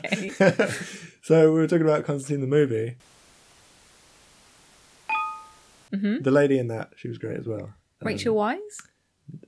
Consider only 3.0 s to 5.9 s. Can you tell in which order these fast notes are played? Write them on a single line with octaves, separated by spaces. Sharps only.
A5 D#7 D#6